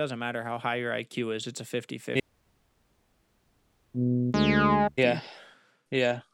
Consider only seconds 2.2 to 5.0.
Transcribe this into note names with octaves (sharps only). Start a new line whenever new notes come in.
B2
D2 G#3